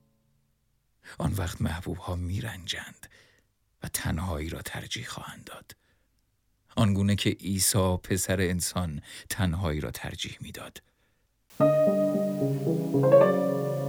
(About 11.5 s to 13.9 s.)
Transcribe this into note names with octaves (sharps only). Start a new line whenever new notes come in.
D3 D#5
G3
G3
C#3
E3
C#3
C5
C#5
F#3 D5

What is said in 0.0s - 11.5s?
آن وقت محبوب ها میرنجند و تنهایی را ترجیح خواهند داد. آنگونه که عیسی پسر انسان تنهایی را ترجیح می‌داد.